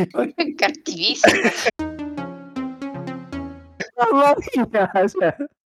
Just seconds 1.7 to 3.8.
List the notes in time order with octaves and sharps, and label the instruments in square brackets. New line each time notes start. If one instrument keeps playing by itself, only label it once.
[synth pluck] E2 D#4
D4
C#3 F3 C#4
E2 C4
C#4
C#3 F3
C4
E2 C#4